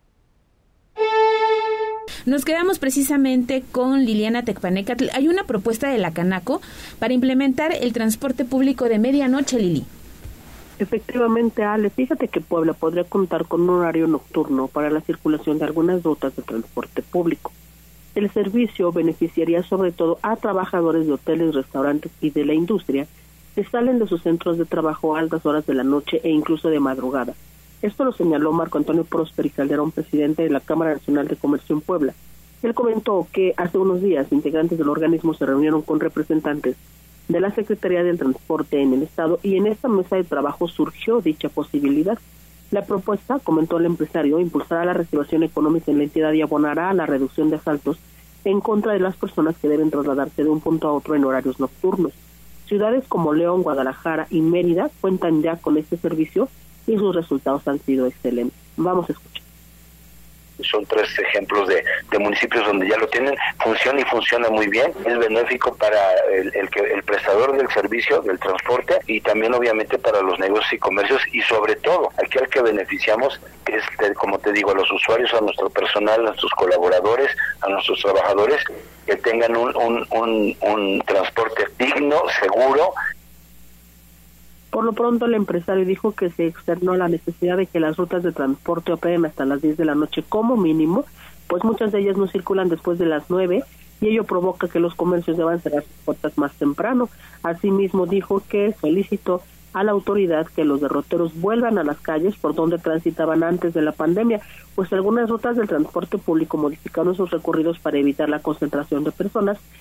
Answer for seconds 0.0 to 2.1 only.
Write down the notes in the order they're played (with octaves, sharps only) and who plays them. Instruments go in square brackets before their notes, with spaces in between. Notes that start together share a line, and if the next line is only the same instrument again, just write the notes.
[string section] A4